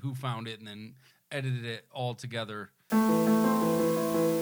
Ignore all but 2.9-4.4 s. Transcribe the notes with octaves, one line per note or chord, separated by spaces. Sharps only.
A3
E3
A3
C4
E3
E3
E4
E3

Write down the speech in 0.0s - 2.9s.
Who found it and then edited it all together